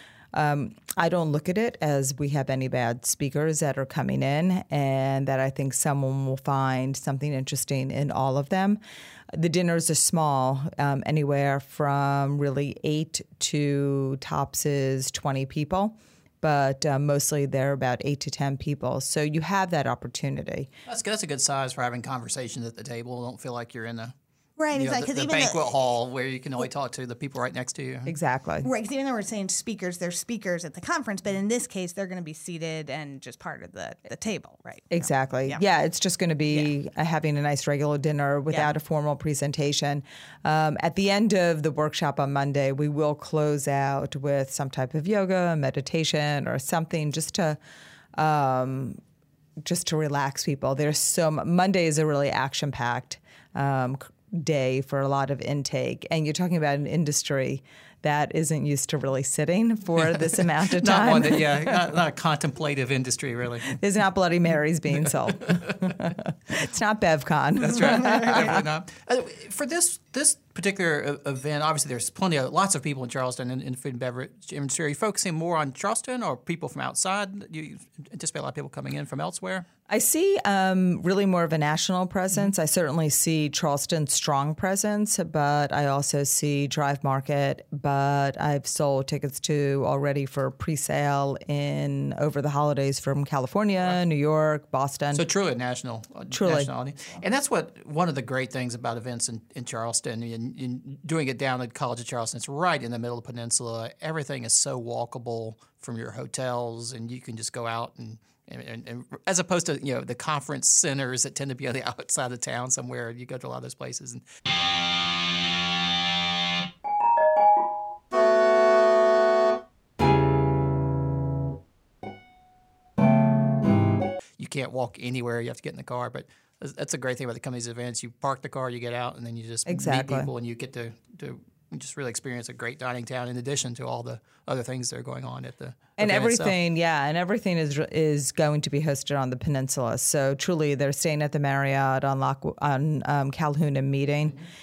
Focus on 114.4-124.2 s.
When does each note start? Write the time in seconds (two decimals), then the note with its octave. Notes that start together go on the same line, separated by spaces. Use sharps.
114.46 F3 C4
116.84 G#5
117.00 A#5
117.17 D#5
117.37 G#5
117.57 F4
118.12 A3 B3 F#4
119.99 E2 C#3 E3 G3 G#4 G#5
122.03 F#5
122.98 C#3 F3 A3 B3 G5 A5
123.62 G#2 C3 E3 G#3
124.00 C#5 F#5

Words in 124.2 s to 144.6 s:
you can't walk anywhere. You have to get in the car. But that's- that's a great thing about the company's events. You park the car, you get out, and then you just Exactly. meet people, and you get to to just really experience a great dining town in addition to all the other things that are going on at the and itself. everything, yeah, and everything is is going to be hosted on the peninsula. So truly, they're staying at the Marriott on Lock on um, Calhoun and Meeting,